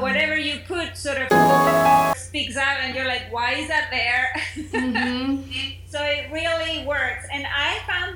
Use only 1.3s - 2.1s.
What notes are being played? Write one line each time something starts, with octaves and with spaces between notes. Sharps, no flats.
F#2 E3 G#3 B3 G#4
C#5
E5
G#5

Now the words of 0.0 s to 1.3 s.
whatever you put sort of